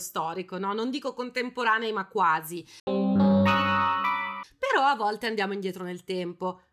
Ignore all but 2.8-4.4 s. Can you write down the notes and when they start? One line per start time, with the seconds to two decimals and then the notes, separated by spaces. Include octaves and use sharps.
2.87 G3 C4
3.15 G2 C#4
3.46 A#5 C#6 D#6 E6 F#6
4.04 B5 D6